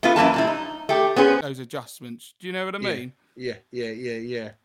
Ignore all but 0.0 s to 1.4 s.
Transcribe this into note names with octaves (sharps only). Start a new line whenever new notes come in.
A3 B3 F4
F#2 E3 A#3 A5
A#2 G3 E4
D#4
A3 G4
B3 C#4 G#4 C5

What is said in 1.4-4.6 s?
those adjustments. Do you know what I mean? Yeah, yeah, yeah, yeah.